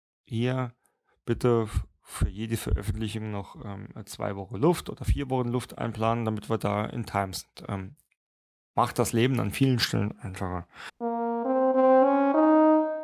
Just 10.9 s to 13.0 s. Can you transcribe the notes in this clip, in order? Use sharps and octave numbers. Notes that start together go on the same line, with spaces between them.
A#3
C4
C4
C#4
D#4